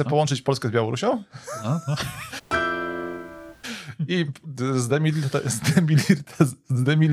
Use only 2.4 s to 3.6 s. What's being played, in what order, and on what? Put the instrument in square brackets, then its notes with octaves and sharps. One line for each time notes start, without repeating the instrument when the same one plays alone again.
[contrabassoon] F2 [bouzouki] D4 E4 D5 [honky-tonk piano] E6 G6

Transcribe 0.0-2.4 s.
połączyć Polskę z Białorusią No, no.